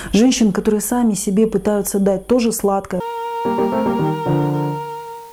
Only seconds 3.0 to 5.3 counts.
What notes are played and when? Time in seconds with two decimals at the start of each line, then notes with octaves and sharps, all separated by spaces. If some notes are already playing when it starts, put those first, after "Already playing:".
Already playing: A#4
3.45 G3 A#3
3.58 G3 A#3
3.72 A3 C4
3.86 G3 A#3
3.99 D#3 G3
4.26 D3 F3
4.53 A#4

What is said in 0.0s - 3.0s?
женщин, которые сами себе пытаются дать тоже сладкое,